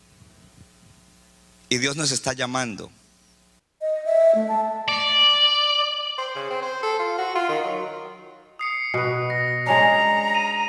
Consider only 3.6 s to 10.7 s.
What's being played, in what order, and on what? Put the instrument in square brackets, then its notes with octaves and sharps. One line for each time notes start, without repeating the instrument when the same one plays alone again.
[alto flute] D#5
E5
A3
A5
[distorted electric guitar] D5
[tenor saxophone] C5
C#3
C4
C5
A4
F4
F#4
F4
D#3
F#3
[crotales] D#6 C7 C#7
[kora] B2 B4
[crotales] A#6
[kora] G#3 C#4 D4 [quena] A#5
[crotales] D#7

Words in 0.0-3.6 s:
Y Dios nos está llamando